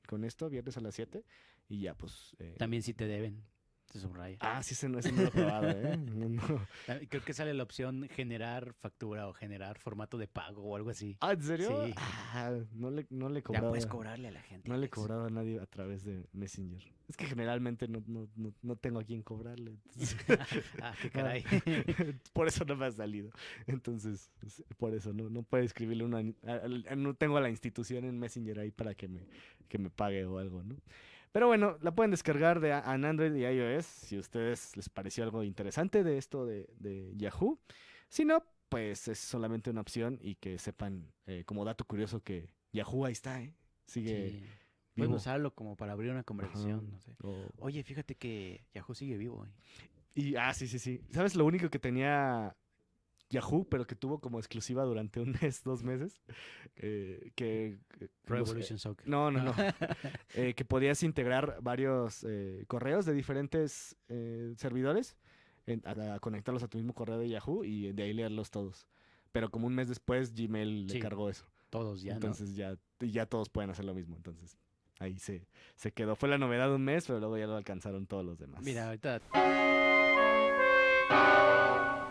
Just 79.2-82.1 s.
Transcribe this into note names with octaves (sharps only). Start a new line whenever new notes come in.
C#4 F#4 D#5 C6
A3 C#5
C5 C#6
G2 B2 C#4 F#6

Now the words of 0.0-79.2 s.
con esto, viernes a las 7? Y ya, pues... eh, También si te deben. Se subraya. Ah, sí, ese no, ese no lo he probado, ¿eh? No, no. También Creo que sale la opción generar factura o generar formato de pago o algo así. Ah, ¿en serio? Sí. Ah, no le, no le he Ya puedes cobrarle a la gente. No le cobrado a nadie a través de Messenger. Es que generalmente no, no, no, no tengo a quién cobrarle. entonces- ah, qué caray. por eso no me ha salido. Entonces, es- por eso no, no puedo escribirle una... No tengo a la institución en Messenger ahí para que me, que me pague o algo, ¿no? Pero bueno, la pueden descargar de en Android y iOS si a ustedes les pareció algo interesante de esto de, de Yahoo. Si no, pues es solamente una opción y que sepan, eh, como dato curioso, que Yahoo ahí está, ¿eh? Sigue Sí. vivo. Pueden usarlo como para abrir una conversación, no sé. Oye, fíjate que Yahoo sigue vivo. eh. Y, ah, sí, sí, sí. ¿Sabes lo único que tenía Yahoo, pero que tuvo como exclusiva durante un mes, dos meses? Eh, que... que- Pro los- Evolution Soccer. No, no, no. Eh, que podías integrar varios eh, correos de diferentes eh, servidores, en- a, a conectarlos a tu mismo correo de Yahoo y de ahí leerlos todos. Pero como un mes después Gmail Sí, le cargó eso. Todos ya, ¿no? entonces ya, ya todos pueden hacer lo mismo. Entonces ahí se, se quedó. Fue la novedad de un mes, pero luego ya lo alcanzaron todos los demás. Mira, ahorita